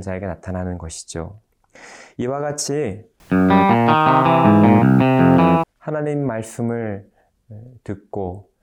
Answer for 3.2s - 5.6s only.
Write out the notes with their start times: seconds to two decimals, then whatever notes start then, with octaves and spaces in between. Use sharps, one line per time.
3.32 F#2
3.50 G3
3.69 A#2
3.88 D#3
4.06 C3
4.25 E3
4.45 G#2
4.64 A#2
4.82 C2
5.00 C3
5.19 F2
5.38 E3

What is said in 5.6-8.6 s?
하나님 말씀을 듣고